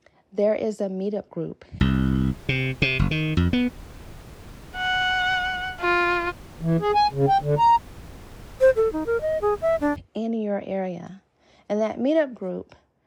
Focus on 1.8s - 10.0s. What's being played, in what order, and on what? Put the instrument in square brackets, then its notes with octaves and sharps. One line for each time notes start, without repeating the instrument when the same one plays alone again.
[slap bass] C2
C3
C3
F#1
D#3
F2
B3
[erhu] F#5
F4
[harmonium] E3
G#4
G#5
C#3
G5
D3
A#5
[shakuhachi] C5
A4
D#4
A#4
D#5
G#4
E5
D4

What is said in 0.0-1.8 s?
There is a meetup group